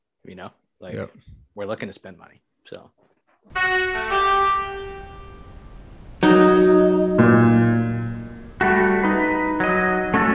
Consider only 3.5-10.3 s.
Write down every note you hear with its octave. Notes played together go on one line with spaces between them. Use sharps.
F#4
A3
G4
F#3 D#4
A#2
G3 A3 F#4
D#4 B4
F#3 D#5
A3 C#4 F#4 G4 A4